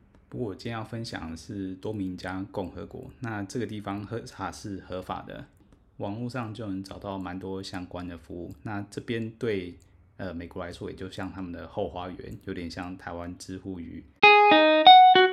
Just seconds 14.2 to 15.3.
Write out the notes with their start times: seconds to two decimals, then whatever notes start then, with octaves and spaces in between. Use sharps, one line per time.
14.23 G#4
14.51 D#4
14.87 F#5
15.15 F#4